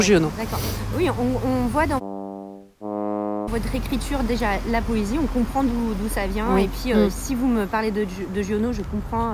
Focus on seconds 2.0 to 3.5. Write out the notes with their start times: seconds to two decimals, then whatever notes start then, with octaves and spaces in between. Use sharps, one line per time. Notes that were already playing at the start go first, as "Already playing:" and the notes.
Already playing: G2
2.83 G#2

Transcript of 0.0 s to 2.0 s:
Ah, ouais. Giono. D'accord. Oui, on, on voit dans